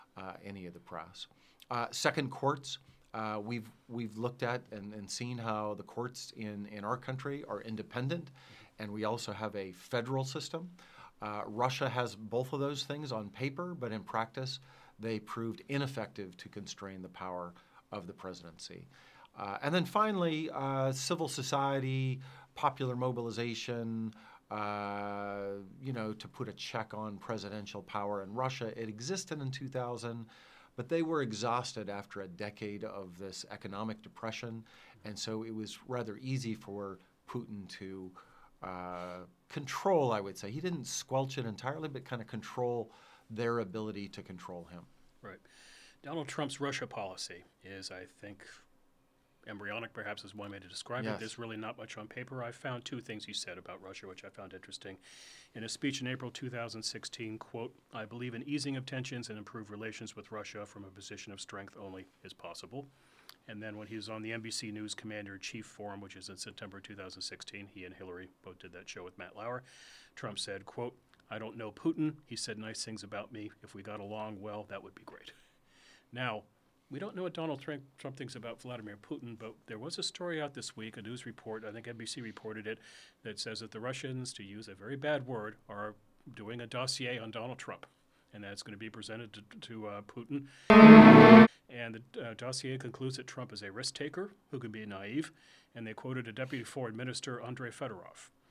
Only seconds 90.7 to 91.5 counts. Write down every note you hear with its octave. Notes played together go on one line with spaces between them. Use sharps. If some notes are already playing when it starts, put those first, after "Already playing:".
Already playing: G#3 A3
D#3
B2
A#3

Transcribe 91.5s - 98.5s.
And the uh, dossier concludes that Trump is a risk taker who can be naive. And they quoted a Deputy Foreign Minister, Andrei Fedorov.